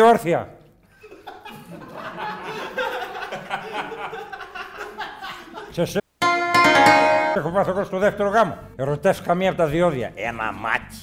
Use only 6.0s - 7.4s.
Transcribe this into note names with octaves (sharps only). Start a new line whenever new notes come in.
F4
F4
D#4
C#4
D#4